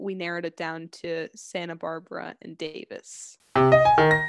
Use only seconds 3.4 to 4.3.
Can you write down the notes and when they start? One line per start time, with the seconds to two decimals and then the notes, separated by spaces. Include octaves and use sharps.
3.56 C3
3.72 D#5
3.85 G#5
3.98 D#3
4.11 A#6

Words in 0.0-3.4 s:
we narrowed it down to santa barbara and davis.